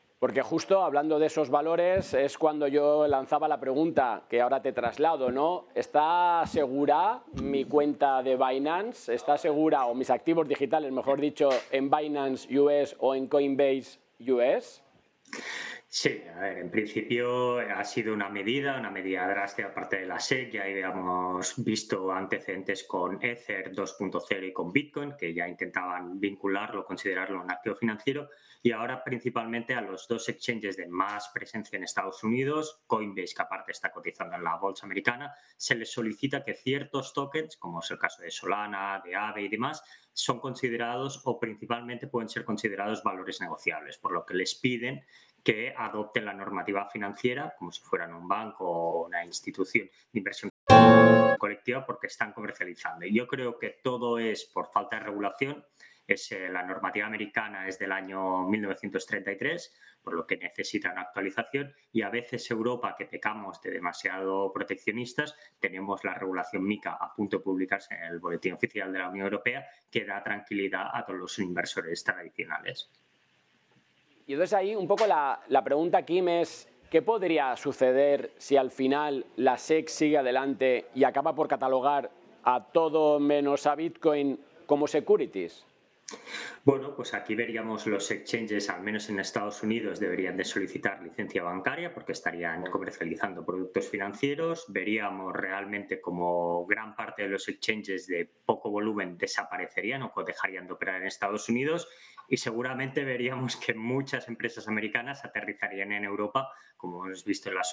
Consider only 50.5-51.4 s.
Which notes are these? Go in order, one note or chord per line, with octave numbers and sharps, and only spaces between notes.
A#2 E3 A3 C4 C#5 G5 A5